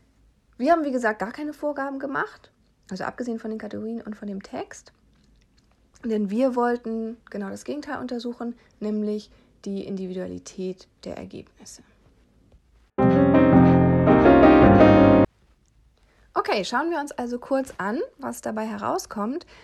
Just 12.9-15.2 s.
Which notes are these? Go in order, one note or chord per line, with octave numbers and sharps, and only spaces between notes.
F2 C3 G3 C4
C#4
C4 D#4
F1 F2 C3
C2 C3 G3 A#3 C4 D#4
C#4 F4
D#4 G4
G#1 G2 G3 A#3 C#4 F4
C4 D#4
C#4